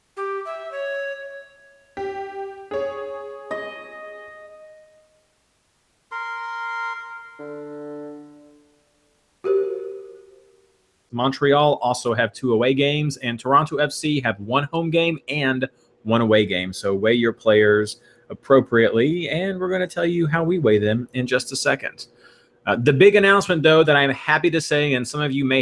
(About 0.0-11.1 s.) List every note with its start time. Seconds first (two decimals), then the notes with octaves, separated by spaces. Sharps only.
0.17 G4
0.45 E5
0.71 C#5
1.97 G4
2.71 G#4 C#5
3.51 D#5
6.12 A#4 C6
7.39 D3
9.44 F#4 G4 A#4 C5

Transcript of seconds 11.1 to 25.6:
Montreal also have two away games, and Toronto FC have one home game and one away game. So weigh your players appropriately, and we're going to tell you how we weigh them in just a second. Uh, the big announcement, though, that I'm happy to say, and some of you may